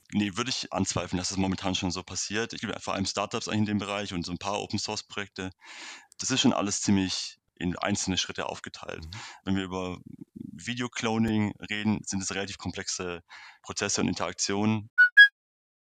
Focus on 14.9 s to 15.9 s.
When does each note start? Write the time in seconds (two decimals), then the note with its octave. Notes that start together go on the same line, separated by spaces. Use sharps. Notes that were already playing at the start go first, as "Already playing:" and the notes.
14.98 F#6
15.17 G#6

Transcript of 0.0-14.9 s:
Nee, würde ich anzweifeln, dass das momentan schon so passiert. Ich gibt vor allem Startups eigentlich in dem Bereich und so ein paar Open Source Projekte. Das ist schon alles ziemlich in einzelne Schritte aufgeteilt. Mhm. Wenn wir über Video-Cloning reden, sind es relativ komplexe Prozesse und Interaktionen.